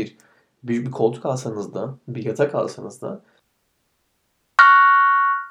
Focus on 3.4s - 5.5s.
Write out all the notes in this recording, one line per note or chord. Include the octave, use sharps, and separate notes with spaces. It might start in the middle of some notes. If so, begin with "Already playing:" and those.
C#6 F6 F#6 A#6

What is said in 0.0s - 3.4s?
Bir büyük bir koltuk alsanız da, bir yatak alsanız da,